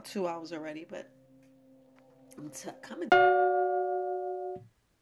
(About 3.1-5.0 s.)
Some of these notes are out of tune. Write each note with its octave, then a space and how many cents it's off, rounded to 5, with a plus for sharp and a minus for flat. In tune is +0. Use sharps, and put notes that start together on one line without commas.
F#4 +0 D5 -25 F5 +40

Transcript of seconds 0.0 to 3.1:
two hours already. But I'm coming